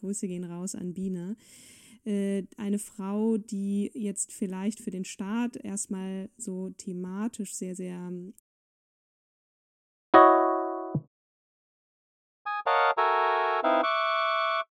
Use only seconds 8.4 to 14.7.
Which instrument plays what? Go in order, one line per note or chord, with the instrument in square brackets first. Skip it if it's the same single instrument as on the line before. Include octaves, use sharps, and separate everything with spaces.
[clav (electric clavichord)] E4 F#4 C#5 D#5
[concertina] G#5 D#6
A#4 C#5 D#5 F5 F#5 A5
F#4 A4 A#4 E5 G#5 A#5
C4 D#4 E4 B4 E5 F5
E5 C#6 D6 F#6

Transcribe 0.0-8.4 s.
Grüße gehen raus an Biene. Äh, eine Frau, die jetzt vielleicht für den Staat erstmal so thematisch sehr, sehr, ein,